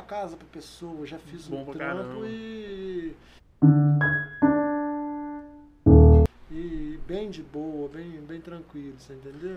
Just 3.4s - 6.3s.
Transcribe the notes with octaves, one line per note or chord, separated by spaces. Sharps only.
D3
G#6
D4
D#1